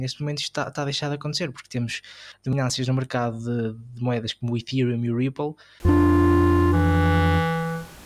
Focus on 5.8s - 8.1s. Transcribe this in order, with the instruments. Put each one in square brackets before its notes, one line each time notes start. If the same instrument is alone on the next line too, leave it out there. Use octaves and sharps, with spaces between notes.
[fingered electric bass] F2 D4 [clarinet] F4
[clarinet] E3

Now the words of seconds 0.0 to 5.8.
E neste momento isto está, está a deixar de acontecer porque temos dominâncias no mercado de, de moedas como o Ethereum e o Ripple